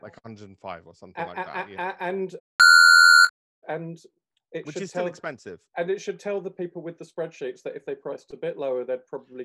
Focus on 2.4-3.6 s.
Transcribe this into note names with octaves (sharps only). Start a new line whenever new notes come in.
F6 F#6